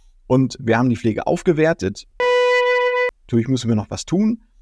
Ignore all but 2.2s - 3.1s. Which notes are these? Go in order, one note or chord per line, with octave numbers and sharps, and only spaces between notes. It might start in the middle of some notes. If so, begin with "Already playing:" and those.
Already playing: B4
B4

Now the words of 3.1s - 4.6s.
Natürlich müssen wir noch was tun,